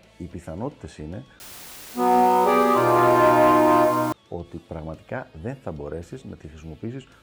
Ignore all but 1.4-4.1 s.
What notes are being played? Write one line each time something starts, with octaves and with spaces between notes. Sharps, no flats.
F#3 B3
G4 G#4 D5
B2 D#4 F4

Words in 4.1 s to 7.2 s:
ότι πραγματικά δεν θα μπορέσεις να τη χρησιμοποιήσεις